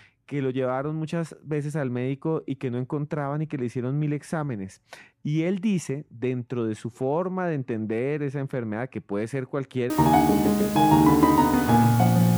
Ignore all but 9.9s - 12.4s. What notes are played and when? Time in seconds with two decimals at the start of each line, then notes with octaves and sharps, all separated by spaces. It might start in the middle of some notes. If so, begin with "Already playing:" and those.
Already playing: D#4
9.98 D#2 A#5
10.06 G#5
10.13 D3 F#5
10.29 G#3
10.45 G#3
10.61 G#3
10.75 D#3 G#5
10.91 D#2 A#5
11.06 D3 B5
11.23 D#4 B5
11.38 B3 A#5
11.53 B3
11.68 A#2 G#5
11.84 A#2
11.99 F3 F#5
12.15 F3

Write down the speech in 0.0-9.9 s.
que lo llevaron muchas veces al médico y que no encontraban y que le hicieron mil exámenes. Y él dice, dentro de su forma de entender esa enfermedad, que puede ser cualquier